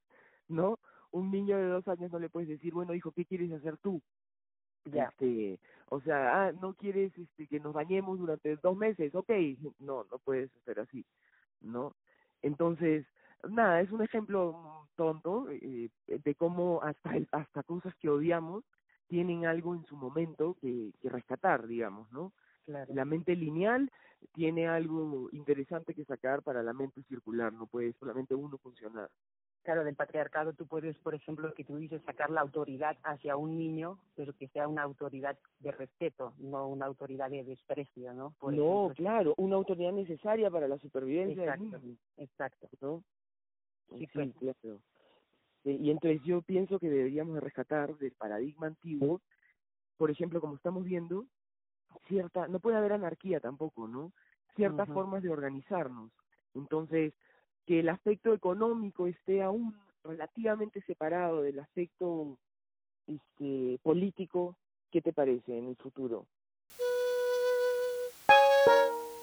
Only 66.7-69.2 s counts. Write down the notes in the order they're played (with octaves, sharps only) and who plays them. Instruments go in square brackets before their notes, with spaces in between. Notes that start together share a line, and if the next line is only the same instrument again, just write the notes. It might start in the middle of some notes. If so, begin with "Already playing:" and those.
[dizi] B4
[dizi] C#5 [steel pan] G#5
[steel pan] A#4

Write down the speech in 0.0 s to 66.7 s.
¿no? Un niño de dos años no le puedes decir, bueno, hijo, ¿qué quieres hacer tú? Ya. Este, o sea, ah, no quieres este, que nos bañemos durante dos meses, ok, no, no puedes hacer así, ¿no? Entonces, nada, es un ejemplo tonto eh, de cómo hasta el, hasta cosas que odiamos tienen algo en su momento que, que rescatar, digamos, ¿no? La mente lineal tiene algo interesante que sacar para la mente circular, no puede solamente uno funcionar. Claro, del patriarcado tú puedes, por ejemplo, que tú dices sacar la autoridad hacia un niño, pero que sea una autoridad de respeto, no una autoridad de desprecio, ¿no? no, claro, una autoridad necesaria para la supervivencia exacto, Exacto. ¿no? Sí, claro. Y entonces yo pienso que deberíamos rescatar del paradigma antiguo, por ejemplo, como estamos viendo, cierta, no puede haber anarquía tampoco, ¿no? Ciertas formas de organizarnos. Entonces, que el aspecto económico esté aún relativamente separado del aspecto este político, ¿qué te parece en el futuro?